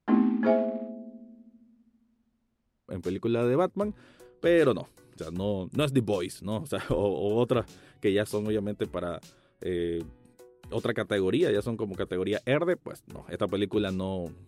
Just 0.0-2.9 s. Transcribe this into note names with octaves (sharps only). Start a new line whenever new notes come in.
A3 B3 C4 D#4 E4 G4
A#3 E4 G#4 C5 E5 G#5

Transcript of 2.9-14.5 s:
en películas de Batman, pero no, o sea, no, no es The Boys, ¿no? O sea, o, otras que ya son obviamente para eh, otra categoría, ya son como categoría R, pues no, esta película no,